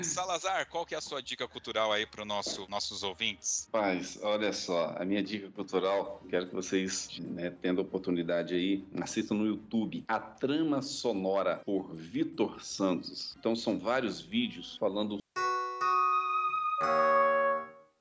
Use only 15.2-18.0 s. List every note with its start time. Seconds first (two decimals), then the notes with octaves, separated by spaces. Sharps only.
15.36 F#4 B4
15.81 F#4 D#6
16.81 D#2 C#5 F#5